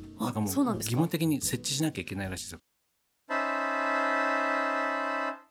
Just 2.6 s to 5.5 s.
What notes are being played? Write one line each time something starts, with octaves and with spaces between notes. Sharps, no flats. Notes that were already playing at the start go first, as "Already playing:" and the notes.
C#4 D#4 C5 E5 A5 B5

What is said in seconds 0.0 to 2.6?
なんかあもそう義務的に設置しなきゃいけないらしいですよ。